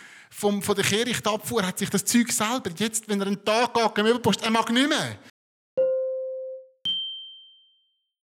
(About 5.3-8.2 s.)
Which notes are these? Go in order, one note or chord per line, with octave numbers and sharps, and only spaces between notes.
C5
G7